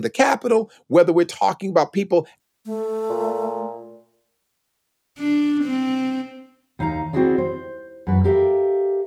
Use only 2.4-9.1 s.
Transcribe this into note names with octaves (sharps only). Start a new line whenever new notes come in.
A3
A#2
D4
C4
D#2 D#4 F5 G#5 A#5
C4 C#4 E4 F#4 G#4 D5
C5
F#2 B4
G4 A4 A#4 E5 F5